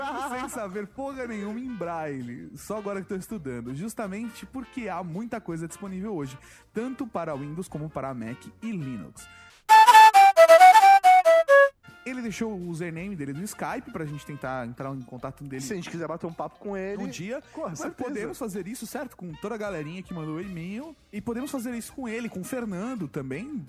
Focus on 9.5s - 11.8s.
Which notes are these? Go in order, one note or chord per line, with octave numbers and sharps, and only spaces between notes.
A5
B5
A5
G5
E5
E5
F#5
A5
G5
F#5
E5
C#5